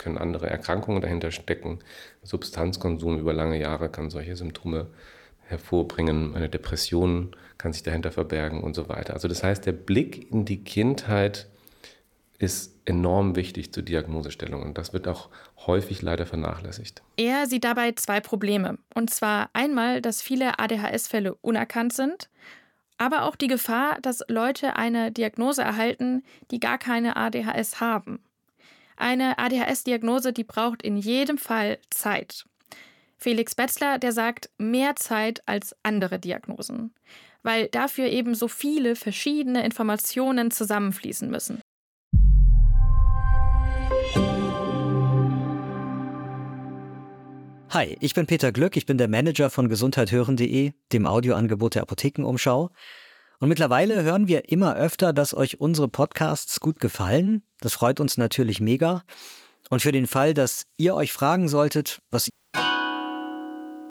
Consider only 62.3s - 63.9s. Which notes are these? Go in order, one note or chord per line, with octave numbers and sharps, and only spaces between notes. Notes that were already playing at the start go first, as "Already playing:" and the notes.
B3 C#4 D#4 F4 F#5 G#5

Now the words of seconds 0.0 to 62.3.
können andere Erkrankungen dahinter stecken. Substanzkonsum über lange Jahre kann solche Symptome hervorbringen. Eine Depression kann sich dahinter verbergen und so weiter. Also das heißt, der Blick in die Kindheit ist enorm wichtig zur Diagnosestellung und das wird auch häufig leider vernachlässigt. Er sieht dabei zwei Probleme. Und zwar einmal, dass viele ADHS-Fälle unerkannt sind aber auch die Gefahr, dass Leute eine Diagnose erhalten, die gar keine ADHS haben. Eine ADHS-Diagnose, die braucht in jedem Fall Zeit. Felix Betzler, der sagt, mehr Zeit als andere Diagnosen, weil dafür eben so viele verschiedene Informationen zusammenfließen müssen. Hi, ich bin Peter Glück, ich bin der Manager von gesundheithören.de, dem Audioangebot der Apothekenumschau. Und mittlerweile hören wir immer öfter, dass euch unsere Podcasts gut gefallen. Das freut uns natürlich mega. Und für den Fall, dass ihr euch fragen solltet, was